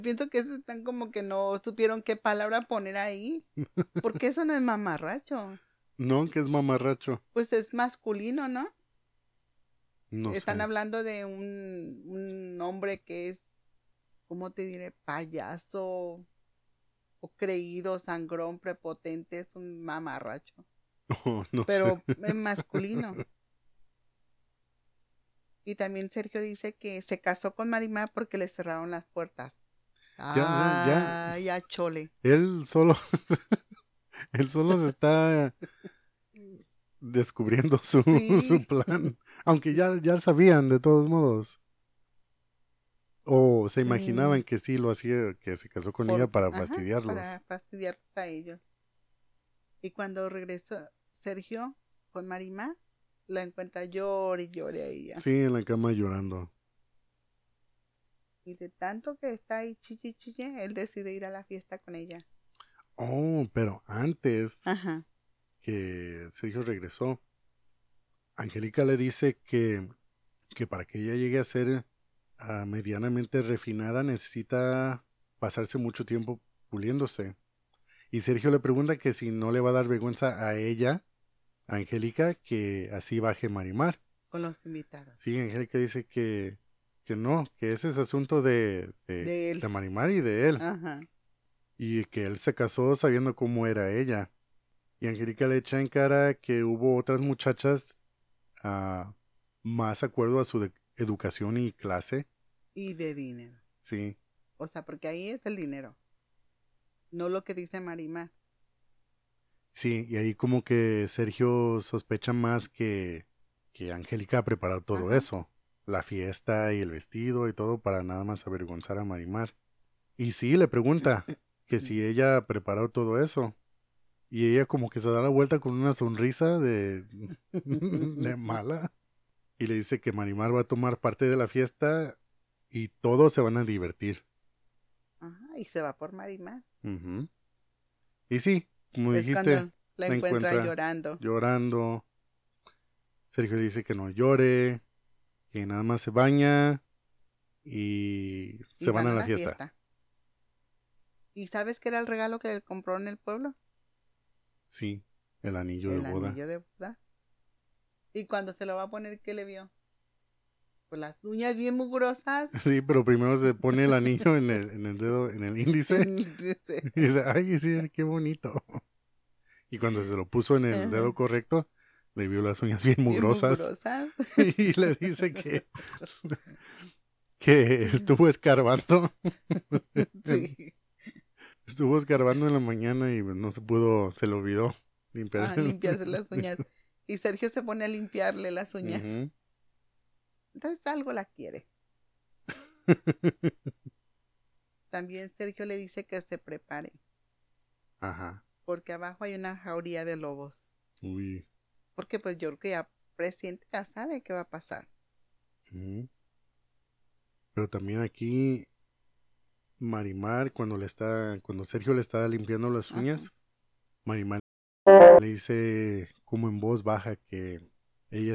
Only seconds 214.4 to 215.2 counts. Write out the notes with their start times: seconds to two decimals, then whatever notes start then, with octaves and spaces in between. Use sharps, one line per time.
214.87 G3
215.00 F3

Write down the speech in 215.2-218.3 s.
le dice como en voz baja que ella